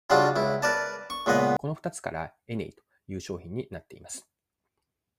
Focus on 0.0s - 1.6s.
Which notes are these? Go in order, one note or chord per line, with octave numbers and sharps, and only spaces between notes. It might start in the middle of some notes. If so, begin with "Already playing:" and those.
C#3 F#3 G3 D4 D#4 F4
C#2 E4
A#4 B4 D5 A5
C#6
C#2 A#2 B3 D#5 F#5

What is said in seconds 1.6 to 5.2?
この2つからエネイという商品になっています。